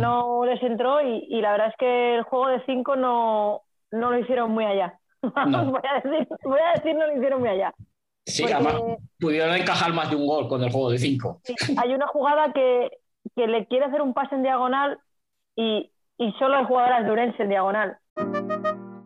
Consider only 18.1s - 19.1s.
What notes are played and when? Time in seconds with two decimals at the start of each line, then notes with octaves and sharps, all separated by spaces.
18.17 A#2 G3 D4 F4 D#5
18.33 D5
18.49 D#5
18.64 D#5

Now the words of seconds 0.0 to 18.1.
no les entró y, y la verdad es que el juego de cinco no, no lo hicieron muy allá. No. voy, a decir, voy a decir no lo hicieron muy allá. Sí, porque- además pudieron encajar más de un gol con el juego de cinco. Hay una jugada que, que le quiere hacer un pase en diagonal y, y solo hay jugadoras de Orense en diagonal.